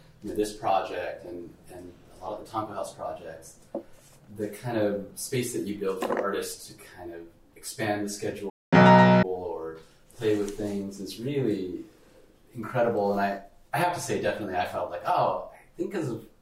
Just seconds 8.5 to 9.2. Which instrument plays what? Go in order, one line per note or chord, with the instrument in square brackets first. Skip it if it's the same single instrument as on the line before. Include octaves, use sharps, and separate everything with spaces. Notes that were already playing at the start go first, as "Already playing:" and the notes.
[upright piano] B1 B2 F#3
A#5
A#5